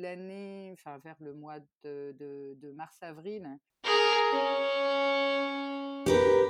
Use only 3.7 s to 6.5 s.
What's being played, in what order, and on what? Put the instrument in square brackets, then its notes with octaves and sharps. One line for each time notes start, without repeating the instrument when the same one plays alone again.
[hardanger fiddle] G#4 A#4
C#4
[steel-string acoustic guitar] G4 A#4 B4